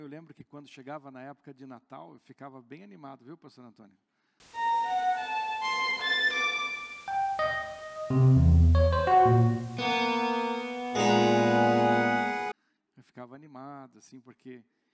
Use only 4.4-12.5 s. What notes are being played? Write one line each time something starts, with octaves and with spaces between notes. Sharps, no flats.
A#5
F#5
A5
C6
A6
D6
G5
D#5
C3
E2
C#5
C5
F#4
A#2
A#3 B3
A#2 G#3 D#4 G#4 B4 F#5